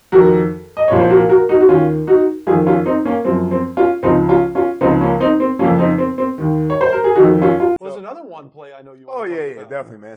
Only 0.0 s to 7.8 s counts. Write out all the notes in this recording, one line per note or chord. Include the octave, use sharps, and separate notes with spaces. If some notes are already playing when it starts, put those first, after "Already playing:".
F2 D#3 F#4 A#4
D#5
C2 A#2 F3 C#5
C5
F#4 A#4
F#4 A#4
D#4 F#4
F#4
D#2 D#3 C#4 F4
D#4 F#4
F2 D#3 F4 G#4
C#4 F4
C4 D#4
A#3 C#4
F#2 F3 C4
C4
C#4 F4
C#2 C#3 F3 C4 D#4
C#4 F4
C#4 F4
C#2 C#3 F3 C4 D#4
A#3 C#4
C4 D#4
C4
F2 C#3 F3 A#3 C#4
C4 D#4
C4
C4
D#2 D#3
C#5
C5
A#4
G#4
F2 D#3 D#4 F#4
C#4 F4
F4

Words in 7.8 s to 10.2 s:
Well, there's another one play I know you. Oh to yeah, talk yeah, about. definitely, man.